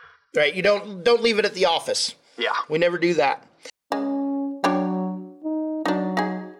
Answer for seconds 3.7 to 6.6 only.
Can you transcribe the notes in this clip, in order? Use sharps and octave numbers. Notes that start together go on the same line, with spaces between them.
G#3 C#4
F#3 D4 C#5 G5
D#4
F#3 D4 D#4
D#4 G#4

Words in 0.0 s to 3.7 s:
Right? You don't don't leave it at the office. Yeah. We never do that.